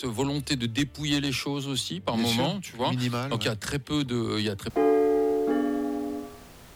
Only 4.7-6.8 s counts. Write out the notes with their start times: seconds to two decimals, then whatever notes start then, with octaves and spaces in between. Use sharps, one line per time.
4.76 D4 F#4 A4 F5
5.47 B3 D4 G#4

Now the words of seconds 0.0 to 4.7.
volonté de dépouiller les choses aussi par Bien moment, sûr. tu vois. Minimal. Donc il y a très peu de, il y a très